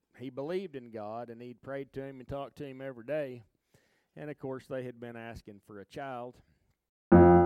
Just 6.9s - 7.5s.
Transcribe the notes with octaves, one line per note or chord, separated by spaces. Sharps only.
F2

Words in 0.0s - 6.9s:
he believed in God and he'd prayed to him and talked to him every day. And of course, they had been asking for a child.